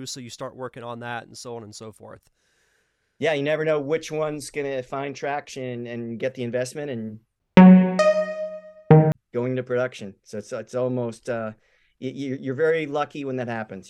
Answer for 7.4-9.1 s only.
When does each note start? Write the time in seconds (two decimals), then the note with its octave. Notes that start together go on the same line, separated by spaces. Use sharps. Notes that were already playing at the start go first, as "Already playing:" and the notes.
7.57 F#3
7.99 D#5
8.91 D#3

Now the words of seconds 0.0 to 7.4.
So you start working on that and so on and so forth. Yeah you never know which one's going to find traction and get the investment and